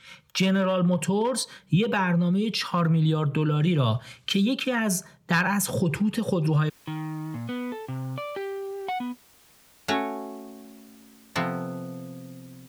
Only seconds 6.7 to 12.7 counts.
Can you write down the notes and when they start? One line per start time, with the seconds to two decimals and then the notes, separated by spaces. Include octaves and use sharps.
6.87 D#3
7.34 A#2
7.49 B3
7.72 A4
7.88 C3
8.18 D5
8.36 G4
8.88 F#5
9.00 B3
9.88 A3 C#4 F#4 C#5
11.35 C3 F3 B3 A4